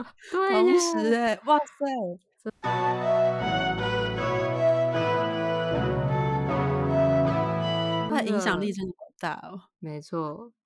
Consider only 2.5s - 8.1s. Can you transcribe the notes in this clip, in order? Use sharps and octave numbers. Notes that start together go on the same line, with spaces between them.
B2 F#3 B3 F#4 A5
E5
A1 A2 F#3 F#5
B4
B2 B3 E4 C#5
E5
A2 E3 B3 E4 B4
B4
C#2 B2 F#3
A4
E2 C#3 F#3 B3 C#5
E5
A2 E3 B3 E4
B5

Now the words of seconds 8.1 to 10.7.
它影响力真的好大哦，没错。